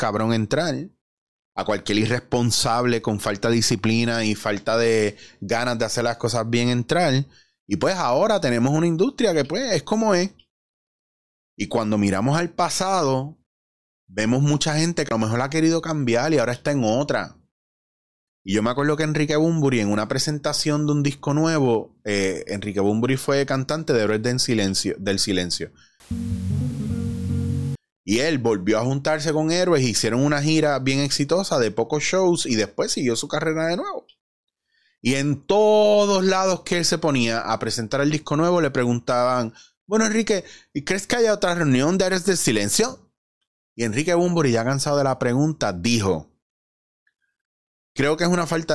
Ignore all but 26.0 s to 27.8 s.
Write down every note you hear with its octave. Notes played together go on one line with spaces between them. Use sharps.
F#2 A#3
F#2
C#3 G#3
B3
C#3 A#3
G#3
F#2 A#3
F#2
C#3 A#3
C#3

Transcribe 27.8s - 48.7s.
Y él volvió a juntarse con héroes, hicieron una gira bien exitosa de pocos shows y después siguió su carrera de nuevo. Y en todos lados que él se ponía a presentar el disco nuevo, le preguntaban, bueno Enrique, ¿y crees que haya otra reunión de Héroes del Silencio? Y Enrique Bumburi, ya cansado de la pregunta, dijo, Creo que es una falta